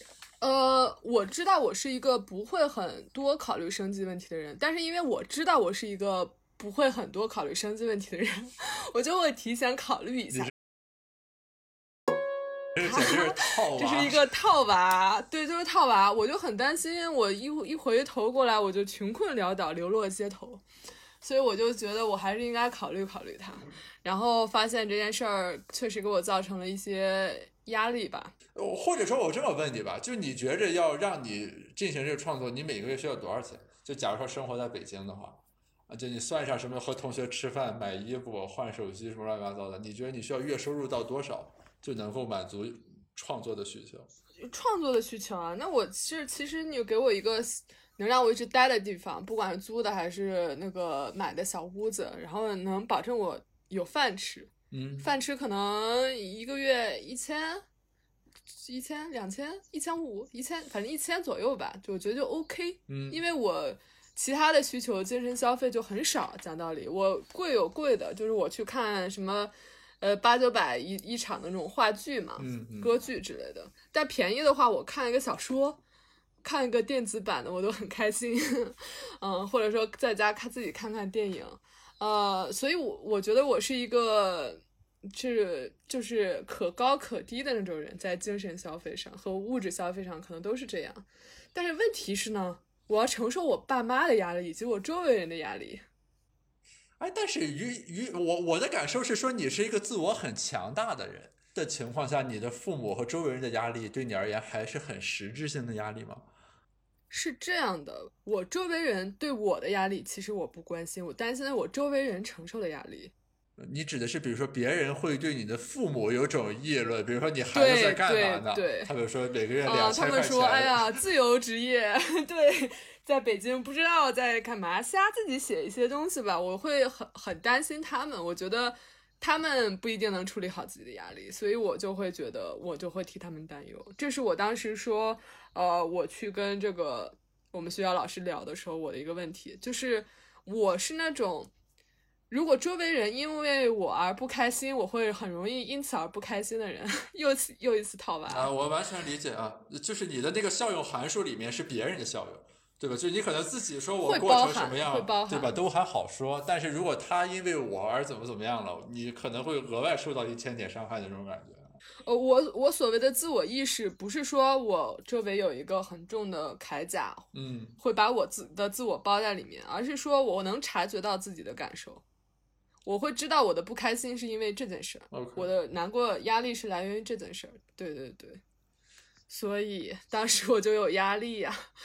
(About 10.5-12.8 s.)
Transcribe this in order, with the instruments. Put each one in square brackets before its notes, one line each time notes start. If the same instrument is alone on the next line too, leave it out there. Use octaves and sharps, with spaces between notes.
[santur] C#5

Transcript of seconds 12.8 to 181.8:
这个简直是套娃。这是一个套娃，对，就是套娃。我就很担心，我一一回头过来，我就穷困潦倒，流落街头。所以我就觉得我还是应该考虑考虑他。然后发现这件事儿确实给我造成了一些压力吧。呃或者说，我这么问你吧，就你觉着要让你进行这个创作，你每个月需要多少钱？就假如说生活在北京的话，啊，就你算上什么和同学吃饭、买衣服、换手机什么乱七八糟的，你觉得你需要月收入到多少就能够满足创作的需求？创作的需求啊，那我是其实你给我一个能让我一直待的地方，不管是租的还是那个买的小屋子，然后能保证我有饭吃。嗯，饭吃可能一个月一千、一千、两千、一千五、一千，反正一千左右吧，就我觉得就 OK。嗯因为我其他的需求，精神消费就很少。讲道理，我贵有贵的，就是我去看什么，呃，八九百一一场的那种话剧嘛，嗯嗯歌剧之类的。但便宜的话，我看一个小说。看一个电子版的我都很开心，嗯，或者说在家看自己看看电影，呃，所以我我觉得我是一个是就是可高可低的那种人，在精神消费上和物质消费上可能都是这样，但是问题是呢，我要承受我爸妈的压力以及我周围人的压力。哎，但是于于我我的感受是说，你是一个自我很强大的人的情况下，你的父母和周围人的压力对你而言还是很实质性的压力吗？是这样的，我周围人对我的压力，其实我不关心，我担心的我周围人承受的压力。你指的是，比如说别人会对你的父母有种议论，比如说你孩子在干嘛呢？对对他比如说每个月啊，两千块钱，他们说，哎呀，自由职业，对，在北京不知道在干嘛，瞎自己写一些东西吧。我会很很担心他们，我觉得他们不一定能处理好自己的压力，所以我就会觉得，我就会替他们担忧。这是我当时说，呃，我去跟这个我们学校老师聊的时候，我的一个问题就是，我是那种。如果周围人因为我而不开心，我会很容易因此而不开心的人， 又次又一次套娃。啊，我完全理解啊，就是你的那个效用函数里面是别人的效用，对吧？就你可能自己说我过成什么样对吧？都还好说，但是如果他因为我而怎么怎么样了，你可能会额外受到一千点伤害的这种感觉。呃，我我所谓的自我意识，不是说我周围有一个很重的铠甲，嗯，会把我自的自我包在里面，而是说我能察觉到自己的感受，我会知道我的不开心是因为这件事儿我的难过、压力是来源于这件事儿。对对对，所以当时我就有压力呀、